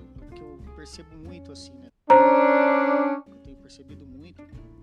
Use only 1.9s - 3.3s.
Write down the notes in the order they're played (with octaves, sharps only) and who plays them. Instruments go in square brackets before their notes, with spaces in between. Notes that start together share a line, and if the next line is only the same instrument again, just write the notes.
[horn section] C#4 D4 [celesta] C5 A#5